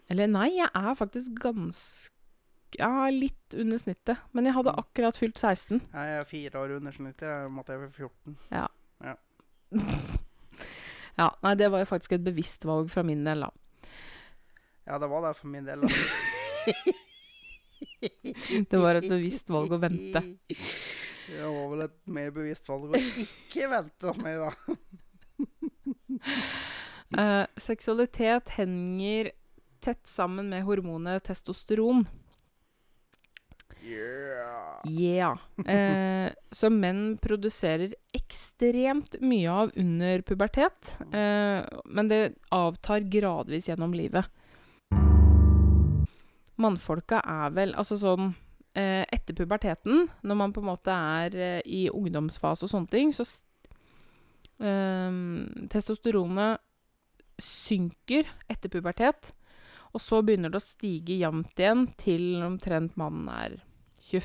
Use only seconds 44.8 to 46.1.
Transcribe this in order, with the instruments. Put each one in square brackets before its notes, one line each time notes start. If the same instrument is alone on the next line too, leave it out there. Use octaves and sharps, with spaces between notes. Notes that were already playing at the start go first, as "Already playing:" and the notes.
[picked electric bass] D2 G2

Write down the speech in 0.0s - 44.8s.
Eller nei, jeg er faktisk ganske Ja, litt under snittet. Men jeg hadde akkurat fylt 16. Jeg er fire år under snittet. Jeg måtte jeg være 14. Ja, nei, det var jo faktisk et bevisst valg fra min del, da. Ja, det var det for min del. Da. Det var et bevisst valg å vente. Det var vel et mer bevisst valg å ikke vente om meg, da. uh, seksualitet henger tett sammen med hormonet testosteron. Yeah. Yeah. Eh, som menn produserer ekstremt mye av under pubertet. Eh, men det avtar gradvis gjennom livet.